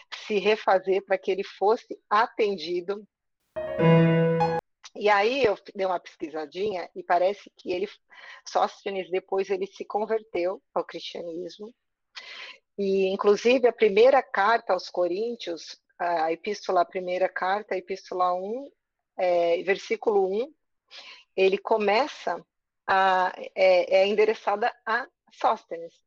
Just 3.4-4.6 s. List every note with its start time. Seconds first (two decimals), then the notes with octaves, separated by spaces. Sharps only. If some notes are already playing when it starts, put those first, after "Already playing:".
3.56 D#5
3.67 C#5
3.79 E3 B4
4.40 G#5